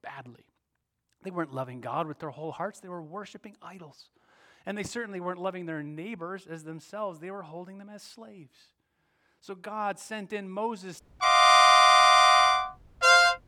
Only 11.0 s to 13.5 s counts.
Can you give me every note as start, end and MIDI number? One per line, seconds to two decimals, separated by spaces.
11.22 12.70 75
11.22 12.70 77
11.22 12.70 78
11.22 12.70 84
11.22 12.70 86
13.02 13.30 72
13.02 13.30 77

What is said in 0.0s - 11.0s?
badly. They weren't loving God with their whole hearts, they were worshiping idols. And they certainly weren't loving their neighbors as themselves, they were holding them as slaves. So God sent in Moses